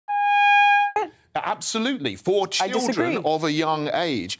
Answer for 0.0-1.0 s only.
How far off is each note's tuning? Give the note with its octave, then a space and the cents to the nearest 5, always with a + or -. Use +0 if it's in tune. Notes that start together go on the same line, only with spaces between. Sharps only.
G#5 -30